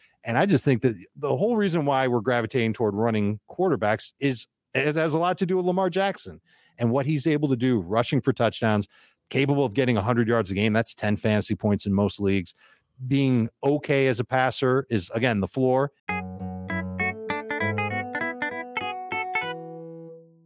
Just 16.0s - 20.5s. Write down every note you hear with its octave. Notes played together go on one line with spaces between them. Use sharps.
F#2 G#4
F#2
F#2 E4
A3 F#4
A3 D4
D4
G#2 E4
G#4
B3 F#4
D4
B3 E4
D4
B3 E4
A4
F#4 G#4
F#4 A4
A4
E3 B4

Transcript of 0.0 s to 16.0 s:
And I just think that the whole reason why we're gravitating toward running quarterbacks is it has a lot to do with Lamar Jackson and what he's able to do, rushing for touchdowns, capable of getting 100 yards a game. That's 10 fantasy points in most leagues. Being okay as a passer is, again, the floor.